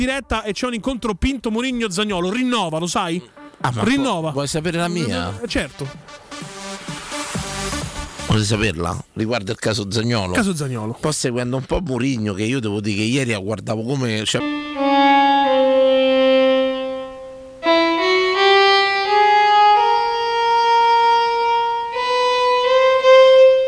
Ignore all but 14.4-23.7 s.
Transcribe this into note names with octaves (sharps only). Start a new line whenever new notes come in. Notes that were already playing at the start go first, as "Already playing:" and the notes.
Already playing: D4
C#4
C4
E4
F#4
G4
G#4
A#4
B4
C5
C5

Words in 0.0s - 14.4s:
diretta e c'è un incontro Pinto Murigno Zagnolo, rinnova, lo sai? Ah, rinnova. Vuoi sapere la mia? Eh, Certo, Vuoi saperla? Riguardo il caso Zagnolo. caso Zagnolo. Poi seguendo un po' Murigno, che io devo dire che ieri guardavo come. Cioè,